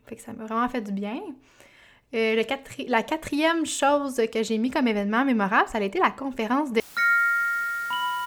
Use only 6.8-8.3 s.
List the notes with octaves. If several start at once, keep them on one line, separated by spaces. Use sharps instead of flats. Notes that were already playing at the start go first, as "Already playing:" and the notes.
F6 A#6 C#7
B5 F#7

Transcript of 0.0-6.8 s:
Fait que ça m'a vraiment fait du bien. Euh, la quatrième chose que j'ai mis comme événement mémorable, ça a été la conférence de